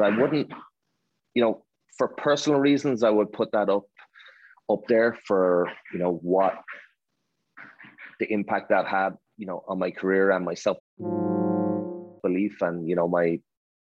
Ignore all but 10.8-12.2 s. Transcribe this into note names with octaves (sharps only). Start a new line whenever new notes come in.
G#2 F3 F#3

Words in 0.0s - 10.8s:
I wouldn't, you know, for personal reasons, I would put that up up there for you know what the impact that had you know on my career and my self